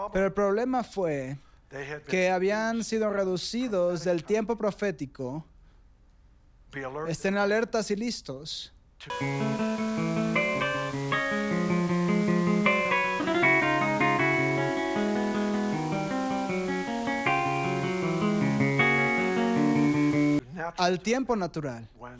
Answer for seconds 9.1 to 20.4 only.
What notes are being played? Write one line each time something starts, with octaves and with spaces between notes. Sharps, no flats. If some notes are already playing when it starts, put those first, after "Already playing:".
Already playing: B4 C#5
C#3
A3
A3
A3
E3
A3
F#3 C5 D5
C#3
C5 D5
C#3
C#3
C#4 C#5 D#5
G#3
F3
F3
F3
G#3
F3
G#3
F#3 C5 D5
F#3
B4 C#5
F#3
D#4
F#3 E4
F4
C#3 E4 F#4
C#3 D#4 F4
G#3 D#4
C#3 D#4 F4
C#3 E4 F#4
C#3
C#4
C#4
G#3
B3
G#3
B3
D#3
G3
C4
G3
F#3
C#4
A#3
C#4
C#3 F4 G4
C#3
F#3
F#3
E3
G#3
C#3
C#3
A#3 F#4 G#4
C#4
F#3
A#3
D3
D3
D3
D3